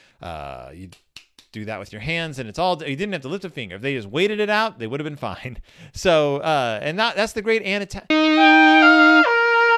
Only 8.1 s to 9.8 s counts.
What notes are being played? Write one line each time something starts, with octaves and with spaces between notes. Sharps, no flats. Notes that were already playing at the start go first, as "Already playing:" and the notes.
Already playing: D#4
G5
F5
A#4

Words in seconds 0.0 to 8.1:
uh, you do that with your hands, and it's all you didn't have to lift a finger. If they just waited it out, they would have been fine. So uh, and that that's the great ant.